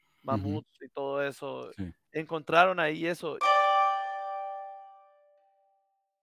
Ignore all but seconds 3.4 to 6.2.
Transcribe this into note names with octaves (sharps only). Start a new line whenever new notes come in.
D5 G5 D6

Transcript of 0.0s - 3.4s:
mamuts y todo eso. Sí. Encontraron ahí eso.